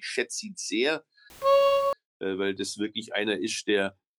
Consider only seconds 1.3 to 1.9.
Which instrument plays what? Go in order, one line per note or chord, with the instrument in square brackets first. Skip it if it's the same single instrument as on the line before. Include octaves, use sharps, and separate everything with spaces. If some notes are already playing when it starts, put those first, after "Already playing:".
[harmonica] C#5